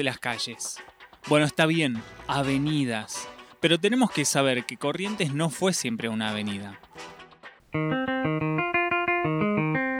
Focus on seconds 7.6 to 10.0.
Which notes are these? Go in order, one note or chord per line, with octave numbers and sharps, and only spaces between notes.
D#3
C4
C4
D#3
D#3
F4
F4
F4
F4
D#3
G#3
D#3
C4